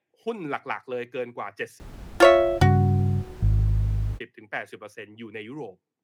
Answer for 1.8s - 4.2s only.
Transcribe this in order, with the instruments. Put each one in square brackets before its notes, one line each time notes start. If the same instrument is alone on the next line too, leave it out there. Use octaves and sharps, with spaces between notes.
[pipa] F4 C#5 E5
[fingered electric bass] G2 C#3 [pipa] F#4
[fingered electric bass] G#1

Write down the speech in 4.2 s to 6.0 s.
70-80%อยู่ในยุโรป